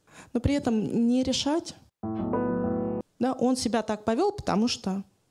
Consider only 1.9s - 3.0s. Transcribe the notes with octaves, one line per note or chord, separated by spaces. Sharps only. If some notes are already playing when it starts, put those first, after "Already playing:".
A2
B1
B3
F#3
A2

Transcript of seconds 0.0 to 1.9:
Но при этом не решать,